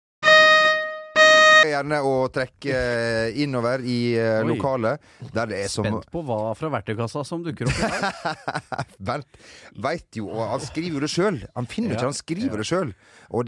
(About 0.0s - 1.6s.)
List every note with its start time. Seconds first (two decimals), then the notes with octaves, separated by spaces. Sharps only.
0.24 D#5
1.17 D#5